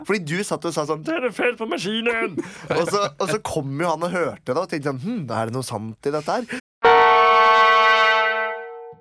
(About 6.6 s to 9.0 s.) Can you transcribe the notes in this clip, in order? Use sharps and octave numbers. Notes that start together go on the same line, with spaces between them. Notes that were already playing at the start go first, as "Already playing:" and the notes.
A3 A#4 F#5 A5 C#6